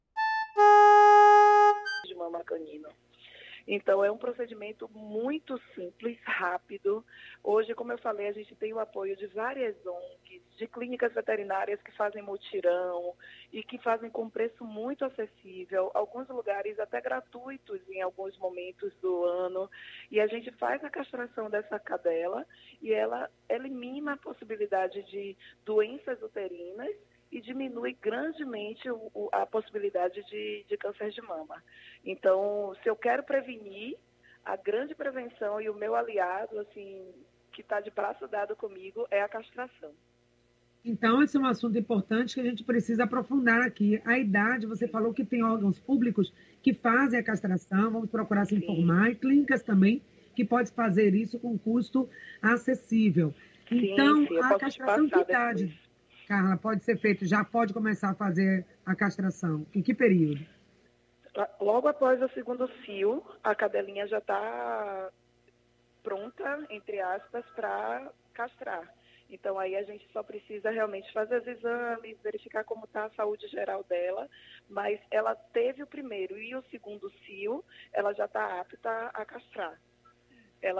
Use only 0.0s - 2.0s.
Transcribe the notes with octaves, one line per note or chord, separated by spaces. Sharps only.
A5
G#4
G6